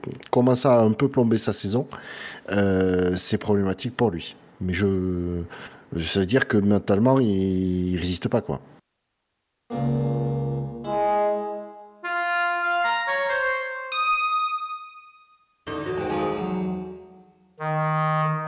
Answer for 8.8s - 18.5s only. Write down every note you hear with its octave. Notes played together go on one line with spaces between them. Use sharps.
C#2 A#2 A#3
G#3 E4
F4
F5
A#5
C#5
C5
D#6
E2 D3 D#4
F#3
G#2 D#3
E2 F3 G#3 D#4
F#3
D#3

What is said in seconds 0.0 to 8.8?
commencé à un peu plomber sa saison, c'est problématique pour lui. Mais je, ça veut dire que mentalement, il, il résiste pas, quoi.